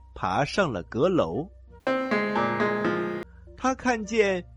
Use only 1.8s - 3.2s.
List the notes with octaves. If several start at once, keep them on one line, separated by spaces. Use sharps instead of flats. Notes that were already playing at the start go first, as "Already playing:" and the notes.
C4
G#3
A#2
G#3
F3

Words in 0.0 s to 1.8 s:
爬上了阁楼，